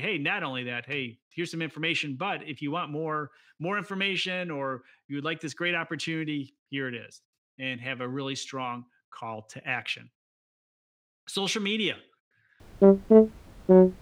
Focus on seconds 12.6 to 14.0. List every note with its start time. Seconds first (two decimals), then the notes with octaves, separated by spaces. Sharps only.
12.82 G3
13.11 A3
13.69 F#3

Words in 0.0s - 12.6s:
hey not only that hey here's some information but if you want more more information or you would like this great opportunity here it is and have a really strong call to action. Social media